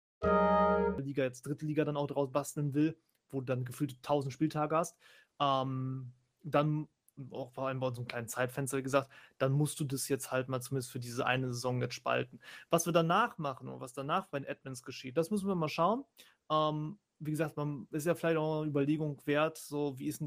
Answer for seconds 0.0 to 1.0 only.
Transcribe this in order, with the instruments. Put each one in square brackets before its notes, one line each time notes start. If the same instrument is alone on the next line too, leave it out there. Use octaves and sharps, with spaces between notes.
[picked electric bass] D#2 F#3 G3 [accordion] G#4 A#4 [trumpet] D#5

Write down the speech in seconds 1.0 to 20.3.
Liga, jetzt dritte Liga dann auch draus basteln will, wo du dann gefühlt 1000 Spieltage hast, ähm, dann auch vor allem bei unserem kleinen Zeitfenster gesagt, dann musst du das jetzt halt mal zumindest für diese eine Saison jetzt spalten. Was wir danach machen und was danach bei den Admins geschieht, das müssen wir mal schauen. Ähm, wie gesagt, man ist ja vielleicht auch eine Überlegung wert, so wie ist denn